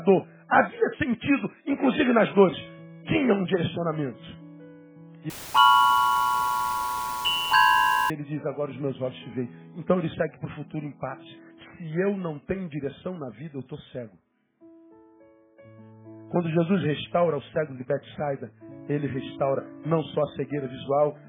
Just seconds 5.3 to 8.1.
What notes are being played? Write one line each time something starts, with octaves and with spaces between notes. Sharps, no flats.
A5 B5 C#6 F6 F#7
F7 F#7
A5 B5 C6 G6 G#6 F7